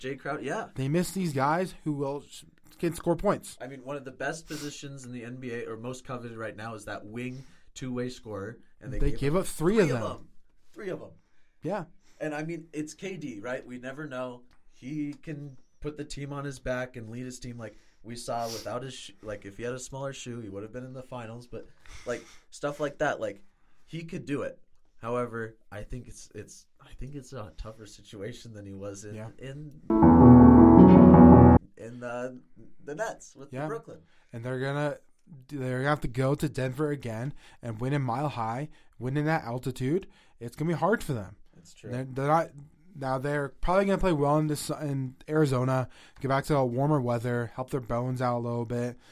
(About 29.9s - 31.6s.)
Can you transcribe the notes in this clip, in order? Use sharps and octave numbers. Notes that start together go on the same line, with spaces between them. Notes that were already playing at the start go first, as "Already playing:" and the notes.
Already playing: A3 E4
E2
B2
A3
E4
F#3
E2
E2
B2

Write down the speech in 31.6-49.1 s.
in the the Nets with Yeah. Brooklyn. and they're gonna they're gonna have to go to Denver again and win in Mile High, win in that altitude. It's gonna be hard for them. That's true. They're, they're not now. They're probably gonna play well in this in Arizona. Get back to warmer weather, help their bones out a little bit.